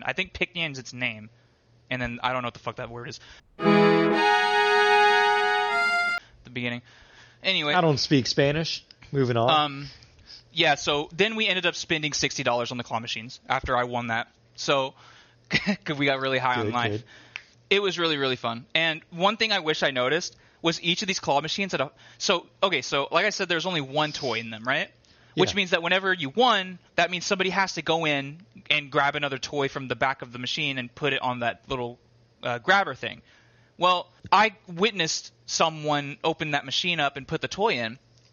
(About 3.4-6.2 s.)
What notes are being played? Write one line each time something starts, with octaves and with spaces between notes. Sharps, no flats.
E3 G#3 E4 G#4
G#4 F#5 G#5 A#5
F5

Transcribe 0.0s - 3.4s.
I think Piknyan's its name, and then I don't know what the fuck that word is.